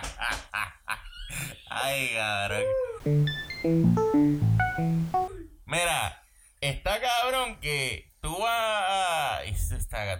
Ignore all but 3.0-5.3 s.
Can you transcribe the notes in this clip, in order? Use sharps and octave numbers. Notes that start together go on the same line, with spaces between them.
D3
A6
C7
E3
A#1
A4
D3
A1
F#5
E3
F#4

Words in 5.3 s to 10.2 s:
Mira, está cabrón que tú vas a...